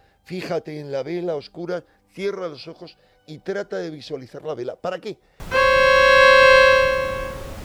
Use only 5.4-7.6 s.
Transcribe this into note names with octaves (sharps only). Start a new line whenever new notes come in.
C5 C#5